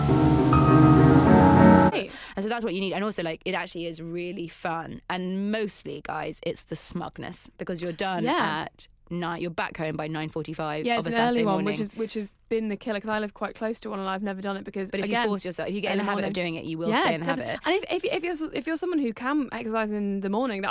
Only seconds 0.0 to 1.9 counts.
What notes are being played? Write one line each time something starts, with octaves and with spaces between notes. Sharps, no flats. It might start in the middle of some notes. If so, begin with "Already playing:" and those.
Already playing: D2 E6
C3 D#3
D2
C3 D#3
D2 D#6
C3 D#3
D2
C3 D#3
F#2
D#3 F#3 A3
F#2
D#3 F#3 A3